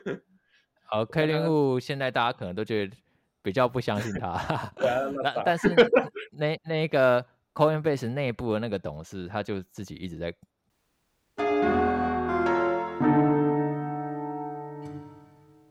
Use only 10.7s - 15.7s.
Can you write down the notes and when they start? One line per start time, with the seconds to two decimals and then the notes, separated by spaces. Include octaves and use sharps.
11.38 D4 G#4 F5
11.62 E1 G#3 F#4
12.28 F4
12.46 A4 C#5 A#5
13.00 D3 D#4 A4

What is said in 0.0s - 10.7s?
好，Kathy Wu 现在大家可能都觉得。比较不相信他，但但是那那个 Coinbase 内部的那个董事，他就自己一直在